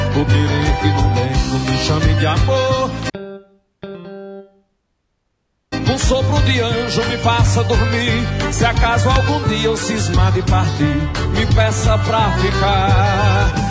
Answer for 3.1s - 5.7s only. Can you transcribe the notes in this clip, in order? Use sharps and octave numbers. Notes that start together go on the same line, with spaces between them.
G3
G3
F3
G3